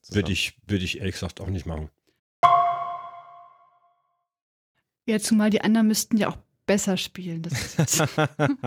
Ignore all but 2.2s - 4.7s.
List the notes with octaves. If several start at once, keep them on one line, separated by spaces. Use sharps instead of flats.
F5 C6 C#6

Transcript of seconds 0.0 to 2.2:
Nee, würde ich, würde ich ehrlich gesagt auch nicht machen.